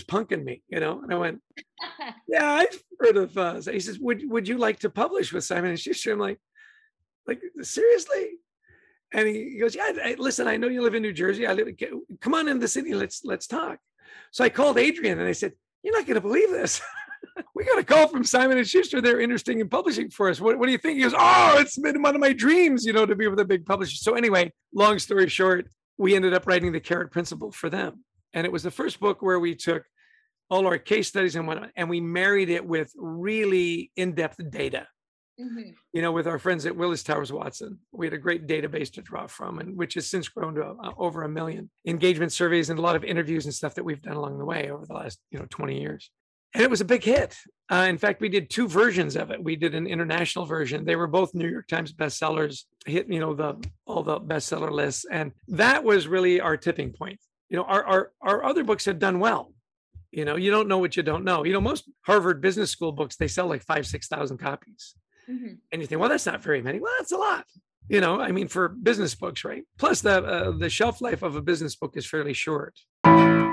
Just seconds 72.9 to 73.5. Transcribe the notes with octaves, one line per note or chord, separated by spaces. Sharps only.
A1 B5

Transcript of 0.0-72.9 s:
punking me. You know, and I went, "Yeah, I've heard of." Uh, he says, "Would Would you like to publish with Simon and Schuster?" I'm like, "Like seriously?" And he goes, "Yeah, I, listen, I know you live in New Jersey. I live. Come on in the city. Let's let's talk." So I called Adrian and I said, "You're not going to believe this." we got a call from Simon and Schuster. They're interesting in publishing for us. What, what do you think? He goes, Oh, it's been one of my dreams, you know, to be with a big publisher. So anyway, long story short, we ended up writing the Carrot Principle for them. And it was the first book where we took all our case studies and whatnot, and we married it with really in-depth data. Mm-hmm. You know, with our friends at Willis Towers Watson, we had a great database to draw from, and which has since grown to uh, over a million engagement surveys and a lot of interviews and stuff that we've done along the way over the last you know 20 years and it was a big hit. Uh, in fact, we did two versions of it. We did an international version. They were both New York Times bestsellers, hit you know the all the bestseller lists, and that was really our tipping point. You know, our our our other books had done well. You know, you don't know what you don't know. You know, most Harvard Business School books they sell like five six thousand copies, mm-hmm. and you think, well, that's not very many. Well, that's a lot. You know, I mean, for business books, right? Plus, the uh, the shelf life of a business book is fairly short.